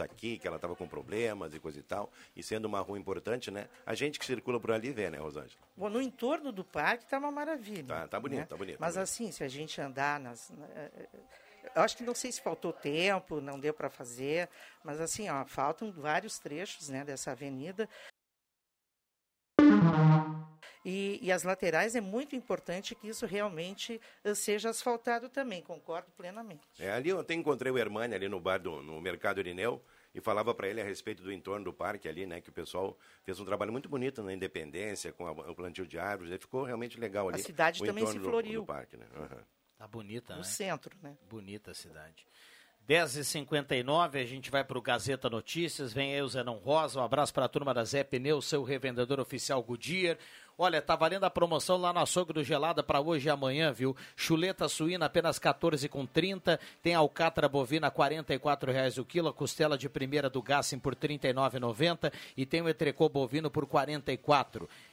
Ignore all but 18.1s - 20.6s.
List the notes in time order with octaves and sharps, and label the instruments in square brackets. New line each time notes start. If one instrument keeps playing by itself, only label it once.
[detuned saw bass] D4
G#3
E3
D#3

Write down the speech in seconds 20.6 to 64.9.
e, e as laterais é muito importante que isso realmente eh, seja asfaltado também, concordo plenamente. É, ali eu até encontrei o Hermani ali no bar do no Mercado Irineu e falava para ele a respeito do entorno do parque ali, né, que o pessoal fez um trabalho muito bonito na Independência, com a- o plantio de árvores, ele ficou realmente legal ali. A cidade o também se do- floriu. Do, parque, né? Aham. Tá bonita, No né? centro, né? Bonita a cidade. 10h59, a gente vai para o Gazeta Notícias. Vem aí o Zenon Rosa. Um abraço para a turma da Zé Pneu, seu revendedor oficial Goodyear. Olha, tá valendo a promoção lá no açougue do Gelada para hoje e amanhã, viu? Chuleta suína apenas 14,30. Tem alcatra bovina 44 reais o quilo. A costela de primeira do Gassim por R$ 39,90. E tem o entrecô bovino por R$ 44